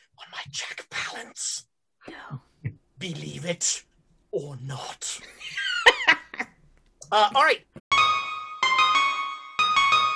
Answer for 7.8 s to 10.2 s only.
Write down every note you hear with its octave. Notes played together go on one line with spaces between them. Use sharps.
C#6
D#6
C6
D#6
C#6
D#6
C#6
D#6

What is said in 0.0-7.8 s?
on my check balance. No. Believe it or not. Uh, all right.